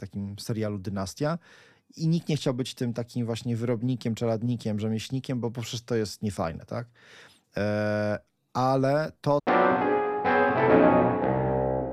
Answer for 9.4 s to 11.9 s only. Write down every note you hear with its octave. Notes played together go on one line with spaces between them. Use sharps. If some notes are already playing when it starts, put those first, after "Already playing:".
F#3 B3 C4 D4 F4 G4
G#4
B3 C4 G#4 C5 C#5
C3 E4 A4
B1 F2 C#4 D#4 F#5 G#5
C2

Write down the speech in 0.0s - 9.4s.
takim serialu Dynastia. I nikt nie chciał być tym takim właśnie wyrobnikiem, czeladnikiem, rzemieślnikiem, bo przecież to jest niefajne, tak? ale to